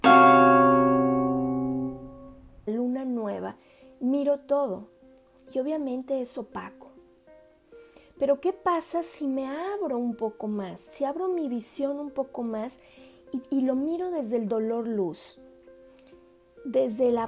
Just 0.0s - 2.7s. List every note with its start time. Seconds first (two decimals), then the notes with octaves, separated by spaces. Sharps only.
0.04 C3 C#4 F#4 C#5 F5